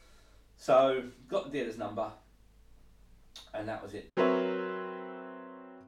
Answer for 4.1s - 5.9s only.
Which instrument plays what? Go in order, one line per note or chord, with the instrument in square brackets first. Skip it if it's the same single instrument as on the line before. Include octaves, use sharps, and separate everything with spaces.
[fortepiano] F#3 C4 A#4 B4 C#5 E5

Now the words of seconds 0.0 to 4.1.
So got the dealer's number, and that was it.